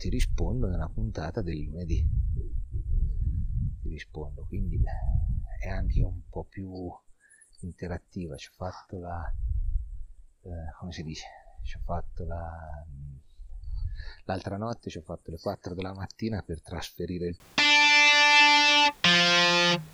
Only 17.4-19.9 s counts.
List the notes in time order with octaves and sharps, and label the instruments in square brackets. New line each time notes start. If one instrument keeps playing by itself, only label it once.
[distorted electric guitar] D4
F3